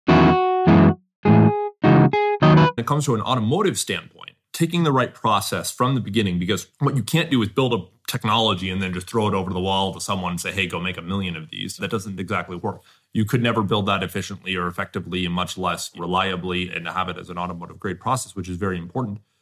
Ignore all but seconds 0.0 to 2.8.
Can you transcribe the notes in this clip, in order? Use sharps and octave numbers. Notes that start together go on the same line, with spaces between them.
E2 D#3 F#3 C#4 E4 F#4
F#2 E3 G#3 B3 E4
A2 E3 G#3 G#4
C#3 E3 G#3 D#4 F#4
G#4
D#2 D#3 F#3 D#5
B4